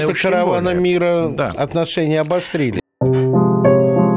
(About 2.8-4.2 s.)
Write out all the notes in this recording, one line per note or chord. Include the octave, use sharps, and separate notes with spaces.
C3
F3 G#3
C3 C#5
F3 G#3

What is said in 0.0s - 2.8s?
после каравана более. мира да. отношения обострились.